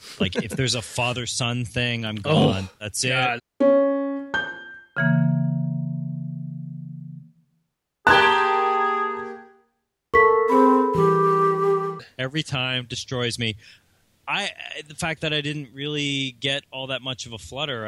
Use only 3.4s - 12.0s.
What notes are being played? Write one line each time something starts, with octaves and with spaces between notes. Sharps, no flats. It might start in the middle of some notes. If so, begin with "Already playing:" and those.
C#4
G6
C#3 E3 A#3
A#3 G4 G#4 A5 A#5 C6 F#6 G#6
A4 A#4 C#6 B6
C4 G#4 B5
E3 G3 G4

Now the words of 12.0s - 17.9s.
it. Every time destroys me. I the fact that I didn't really get all that much of a flutter.